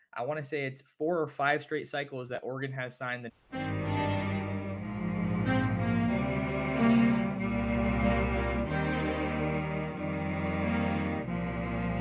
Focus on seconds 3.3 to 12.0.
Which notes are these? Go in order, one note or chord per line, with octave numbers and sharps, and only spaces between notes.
G#1 G2 D#3 G3 C4
D4
A#1 G#2 F3
C4
A#3
D2 C3 G3
A#3
C2 A#2 G3
A#3
A#3
D#2 D#3 G3 C4
F2 D#3 G3
A#3
C2 A#2 F3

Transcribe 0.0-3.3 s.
I want to say it's four or five straight cycles that Oregon has signed the